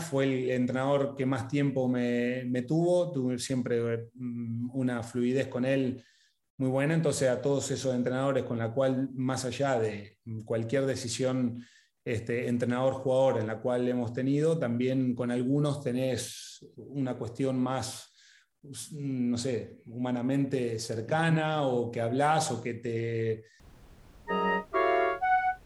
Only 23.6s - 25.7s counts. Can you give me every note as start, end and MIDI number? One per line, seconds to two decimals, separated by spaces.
24.29 24.57 42
24.29 24.57 54
24.29 24.57 55
24.29 24.57 68
24.29 24.57 75
24.29 24.57 82
24.74 25.12 64
24.74 25.12 66
24.74 25.12 67
24.74 25.12 69
24.74 25.12 73
24.74 25.12 77
25.22 25.49 78